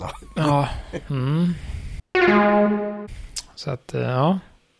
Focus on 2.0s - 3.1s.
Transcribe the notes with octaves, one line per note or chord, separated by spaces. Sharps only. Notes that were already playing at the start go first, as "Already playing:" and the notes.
F#4
F4
G#3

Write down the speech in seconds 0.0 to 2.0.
Ja, mm.